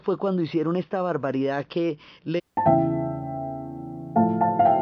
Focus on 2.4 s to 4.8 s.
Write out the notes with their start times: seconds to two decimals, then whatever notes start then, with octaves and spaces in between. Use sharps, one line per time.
2.57 A5
2.66 E2 C#3 E3 E5 G5
4.15 A2 F3 A3 F5 A5
4.41 F5 A5
4.59 F5
4.65 E5 G5